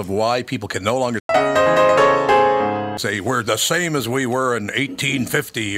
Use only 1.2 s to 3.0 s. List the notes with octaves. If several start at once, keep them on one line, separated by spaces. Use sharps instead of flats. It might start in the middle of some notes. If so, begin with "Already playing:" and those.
E5
C#3 D#5 F#5
C5 D#5
E3
C5 D#5
D#5
C#3 A4 C#5
A3 G#4 C5
G#2